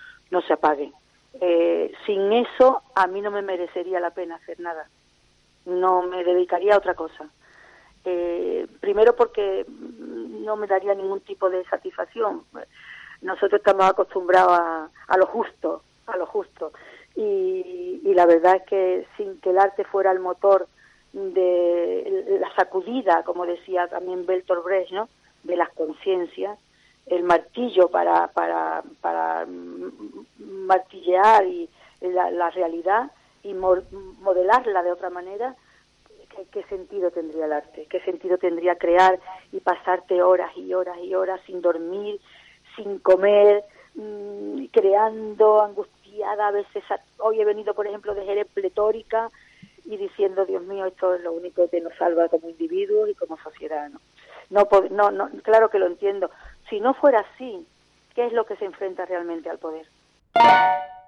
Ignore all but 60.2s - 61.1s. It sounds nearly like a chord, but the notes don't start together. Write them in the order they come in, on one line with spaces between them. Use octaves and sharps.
F5 A#5 D5 F#5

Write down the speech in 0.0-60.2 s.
no se apaguen. Eh, sin eso, a mí no me merecería la pena hacer nada. No me dedicaría a otra cosa. Eh, primero porque no me daría ningún tipo de satisfacción. Nosotros estamos acostumbrados a lo justo, a lo justo. Y, y, la verdad es que sin que el arte fuera el motor de la sacudida, como decía también Bertolt Brecht, ¿no? de las conciencias, el martillo para, para, para martillear y la, realidad y modelarla de otra manera, ¿qué, sentido tendría el arte? ¿Qué sentido tendría crear y pasarte horas y horas y horas sin dormir, sin comer, mm, creando angustiada a veces? Hoy he venido, por ejemplo, de Jerez pletórica y diciendo, Dios mío, esto es lo único que nos salva como individuos y como sociedad, ¿no? No, no, no, claro que lo entiendo. Si no fuera así, ¿qué es lo que se enfrenta realmente al poder?